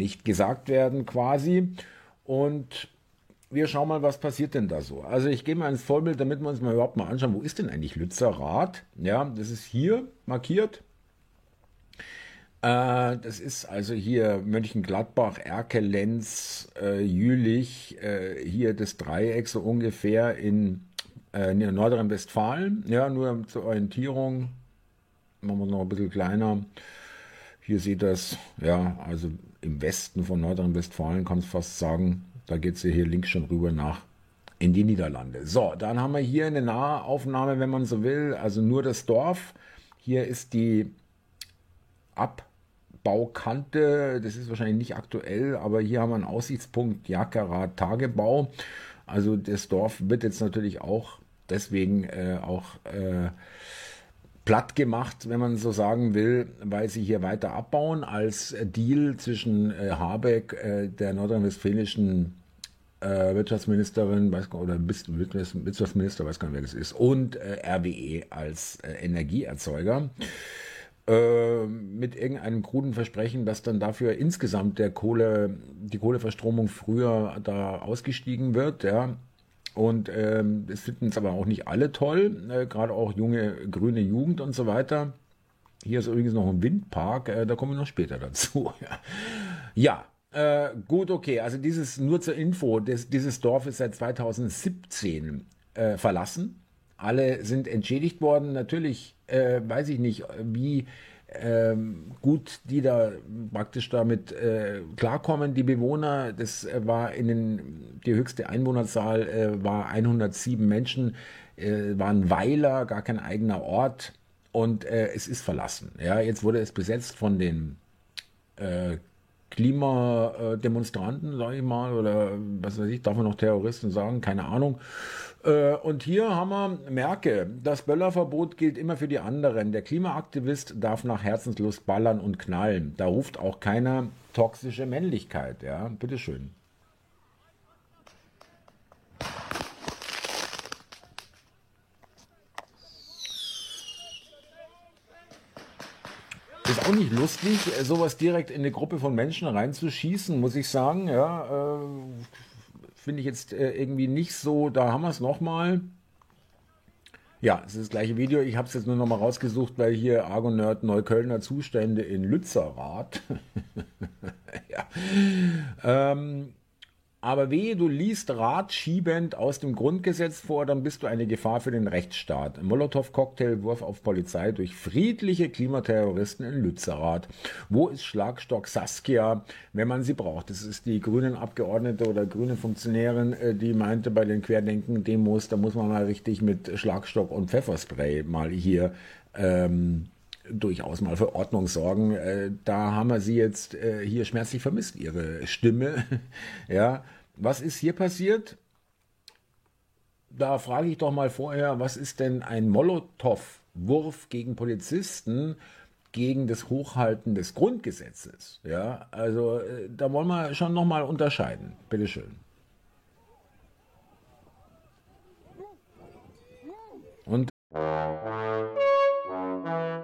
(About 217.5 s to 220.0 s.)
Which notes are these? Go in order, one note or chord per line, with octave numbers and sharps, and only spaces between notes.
D#2
A2
C#5
F#2
E3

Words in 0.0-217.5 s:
nicht gesagt werden quasi. Und wir schauen mal, was passiert denn da so. Also ich gehe mal ins Vollbild, damit wir uns mal überhaupt mal anschauen, wo ist denn eigentlich Lützerath? Ja, das ist hier markiert äh, das ist also hier Mönchengladbach, Erkelenz, äh, Jülich, äh, hier das Dreieck so ungefähr in, äh, in Nordrhein-Westfalen. Ja, nur zur Orientierung. Machen wir noch ein bisschen kleiner. Hier sieht das, ja, also im Westen von Nordrhein-Westfalen kann es fast sagen. Da geht es hier links schon rüber nach in die Niederlande. So, dann haben wir hier eine Nahaufnahme, wenn man so will, also nur das Dorf. Hier ist die Ab Baukante, das ist wahrscheinlich nicht aktuell, aber hier haben wir einen Aussichtspunkt Jackerat Tagebau. Also das Dorf wird jetzt natürlich auch deswegen äh, auch äh, platt gemacht, wenn man so sagen will, weil sie hier weiter abbauen als Deal zwischen äh, Habeck, äh, der nordrhein-westfälischen äh, Wirtschaftsministerin, weiß gar, oder Wirtschaftsminister, weiß gar nicht, wer das ist, und äh, RWE als äh, Energieerzeuger. Äh, mit irgendeinem kruden Versprechen, dass dann dafür insgesamt der Kohle, die Kohleverstromung früher da ausgestiegen wird, ja. Und ähm, das finden es aber auch nicht alle toll, äh, gerade auch junge grüne Jugend und so weiter. Hier ist übrigens noch ein Windpark, äh, da kommen wir noch später dazu. ja, äh, gut, okay. Also dieses nur zur Info, das, dieses Dorf ist seit 2017 äh, verlassen alle sind entschädigt worden. Natürlich äh, weiß ich nicht, wie ähm, gut die da praktisch damit äh, klarkommen, die Bewohner. Das äh, war in den, die höchste Einwohnerzahl äh, war 107 Menschen, äh, waren Weiler, gar kein eigener Ort und äh, es ist verlassen. Ja, jetzt wurde es besetzt von den äh, Klimademonstranten, sage ich mal, oder was weiß ich, darf man noch Terroristen sagen, keine Ahnung. Äh, und hier haben wir Merke, das Böllerverbot gilt immer für die anderen. Der Klimaaktivist darf nach Herzenslust ballern und knallen. Da ruft auch keiner toxische Männlichkeit, ja, bitteschön. Ist auch nicht lustig, sowas direkt in eine Gruppe von Menschen reinzuschießen, muss ich sagen. Ja, äh, finde ich jetzt äh, irgendwie nicht so. Da haben wir es nochmal. Ja, es ist das gleiche Video. Ich habe es jetzt nur noch mal rausgesucht, weil hier Argon Nerd Neuköllner Zustände in Lützerath. ja. Ähm, aber wehe, du liest radschiebend aus dem Grundgesetz vor, dann bist du eine Gefahr für den Rechtsstaat. Molotow-Cocktailwurf auf Polizei durch friedliche Klimaterroristen in Lützerath. Wo ist Schlagstock Saskia, wenn man sie braucht? Das ist die grünen Abgeordnete oder grüne Funktionärin, äh, die meinte bei den Querdenken-Demos, da muss man mal richtig mit Schlagstock und Pfefferspray mal hier ähm, durchaus mal für Ordnung sorgen. Äh, da haben wir sie jetzt äh, hier schmerzlich vermisst, ihre Stimme. ja, was ist hier passiert? Da frage ich doch mal vorher, was ist denn ein Molotow-Wurf gegen Polizisten gegen das Hochhalten des Grundgesetzes? Ja, also äh, da wollen wir schon noch mal unterscheiden. Bitteschön. Und